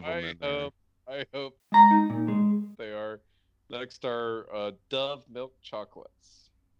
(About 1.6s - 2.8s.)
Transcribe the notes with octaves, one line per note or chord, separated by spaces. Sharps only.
G#3 A#5
D#4
A#2
G#3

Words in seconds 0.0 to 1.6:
of them I in there. hope, I hope